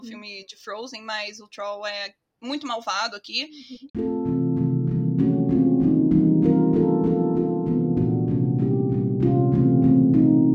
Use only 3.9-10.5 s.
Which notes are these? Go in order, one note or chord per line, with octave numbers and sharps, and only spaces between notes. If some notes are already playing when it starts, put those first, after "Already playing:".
A3 C4 F4 A4
C3 E3 G#3 C4 F4
C3 D#3 F#3 A3
E3 G3 A#3
F3 A3 C#4 F#4
G#3 C4 F4
D#3 F#3 A#3 D#4
E3 G3 A#3 D#4
G3 C4 F4 A#4
F#3 A3 C#4 F4 A4
F3 A#3 C#4 F4 A4
G3 A#3 C#4 F4 A4
C3 E3 G#3 B3 D4
A#2 F3 A3 D4 F#4
C3 F3 A3 C#4
G3 A#3 C#4 E4 G4
A#2 G3 A#3
C3 D#3 G#3 C#4 F4
C#3 E3 A3 C4
E3 A3 C4
A3 C4 D#4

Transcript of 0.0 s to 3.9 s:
filme de Frozen, mas o Troll é muito malvado aqui. Uhum.